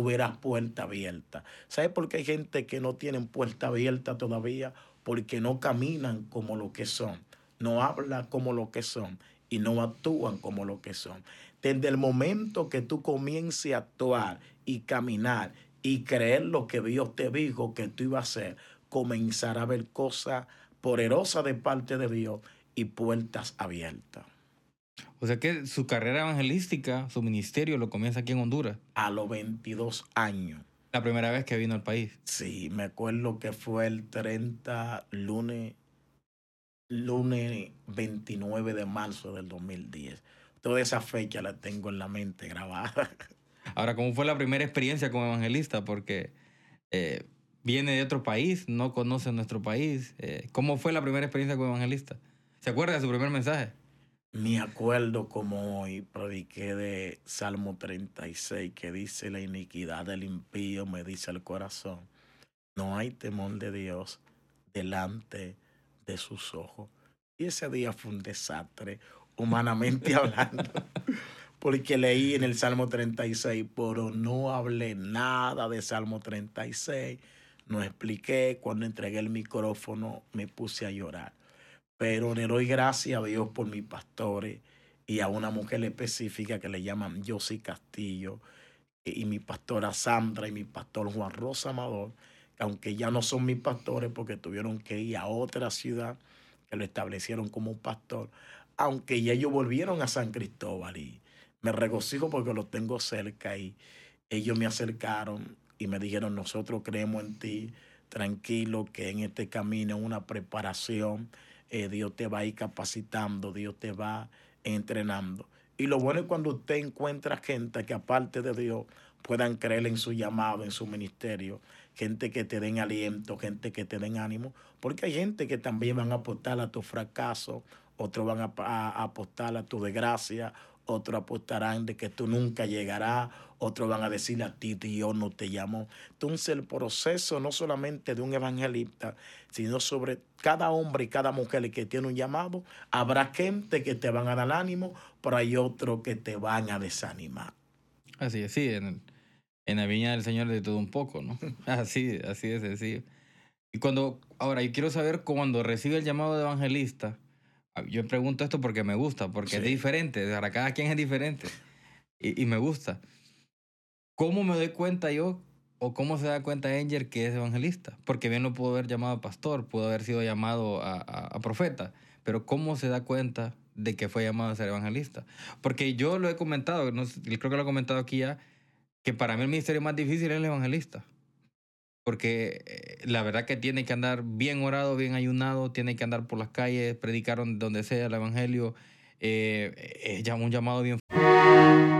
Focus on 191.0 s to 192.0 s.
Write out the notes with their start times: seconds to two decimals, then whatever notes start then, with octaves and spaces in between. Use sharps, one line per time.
191.14 D#3 D#4 F#4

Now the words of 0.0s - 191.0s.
verás puerta abierta. ¿Sabes por qué hay gente que no tienen puerta abierta todavía? Porque no caminan como lo que son, no hablan como lo que son y no actúan como lo que son. Desde el momento que tú comiences a actuar y caminar y creer lo que Dios te dijo que tú ibas a hacer, comenzar a ver cosas poderosas de parte de Dios y puertas abiertas. O sea que su carrera evangelística, su ministerio, lo comienza aquí en Honduras. A los 22 años. La primera vez que vino al país. Sí, me acuerdo que fue el 30 lunes, lunes 29 de marzo del 2010. Toda esa fecha la tengo en la mente grabada. Ahora, ¿cómo fue la primera experiencia como evangelista? Porque eh, viene de otro país, no conoce nuestro país. Eh, ¿Cómo fue la primera experiencia como evangelista? ¿Se acuerda de su primer mensaje? Me acuerdo como hoy prediqué de Salmo 36 que dice la iniquidad del impío me dice el corazón. No hay temor de Dios delante de sus ojos. Y ese día fue un desastre, humanamente hablando, porque leí en el Salmo 36, pero no hablé nada de Salmo 36, no expliqué, cuando entregué el micrófono me puse a llorar. Pero le doy gracias a Dios por mis pastores y a una mujer específica que le llaman Josie Castillo y mi pastora Sandra y mi pastor Juan Rosa Amador, que aunque ya no son mis pastores porque tuvieron que ir a otra ciudad que lo establecieron como pastor, aunque ya ellos volvieron a San Cristóbal y me regocijo porque los tengo cerca y ellos me acercaron y me dijeron, nosotros creemos en ti, tranquilo, que en este camino es una preparación eh, Dios te va a ir capacitando, Dios te va entrenando. Y lo bueno es cuando usted encuentra gente que aparte de Dios puedan creer en su llamado, en su ministerio, gente que te den aliento, gente que te den ánimo, porque hay gente que también van a apostar a tu fracaso, otros van a, a apostar a tu desgracia, otros apostarán de que tú nunca llegarás, otros van a decirle a ti, Dios no te llamó. Entonces el proceso no solamente de un evangelista, sino sobre cada hombre y cada mujer que tiene un llamado, habrá gente que te van a dar ánimo, pero hay otros que te van a desanimar. Así es, sí, en, en la viña del Señor de todo un poco, ¿no? Así, así de sencillo. Y cuando, ahora, yo quiero saber cuando recibe el llamado de evangelista, yo pregunto esto porque me gusta, porque es diferente. Para cada quien es diferente. Y, y, me gusta. ¿Cómo me doy cuenta yo, o cómo se da cuenta Enger que es evangelista? Porque bien lo pudo haber llamado pastor, pudo haber sido llamado a, a, a, profeta, pero ¿cómo se da cuenta de que fue llamado a ser evangelista? Porque yo lo he comentado, no, creo que lo he comentado aquí ya, que para mí el ministerio más difícil es el evangelista porque eh, la verdad que tiene que andar bien orado, bien ayunado, tiene que andar por las calles, predicar donde sea el Evangelio, eh, es ya un llamado bien